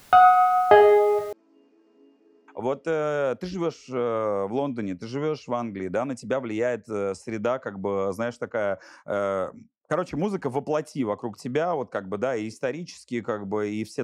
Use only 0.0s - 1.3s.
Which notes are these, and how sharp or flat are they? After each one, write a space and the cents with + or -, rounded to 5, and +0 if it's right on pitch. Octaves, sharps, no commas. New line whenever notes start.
F#5 -15 D#6 +25
G#4 +0 D#5 +0